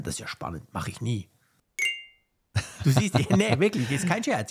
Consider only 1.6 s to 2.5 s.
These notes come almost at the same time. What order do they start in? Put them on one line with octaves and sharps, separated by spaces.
C#7 C7 F7